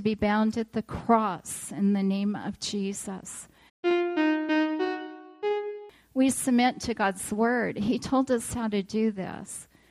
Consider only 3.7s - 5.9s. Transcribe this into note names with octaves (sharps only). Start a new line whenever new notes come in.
F4
D#4
D#4
F#4
G#4